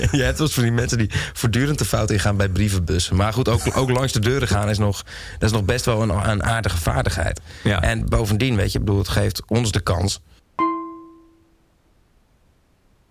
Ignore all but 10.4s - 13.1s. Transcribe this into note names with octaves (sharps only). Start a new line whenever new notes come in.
E4 C6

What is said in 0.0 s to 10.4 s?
Ja, het was voor die mensen die voortdurend de fout ingaan bij brievenbussen. Maar goed, ook, ook langs de deuren gaan is nog, dat is nog best wel een, een aardige vaardigheid. Ja. En bovendien, weet je, bedoel, het geeft ons de kans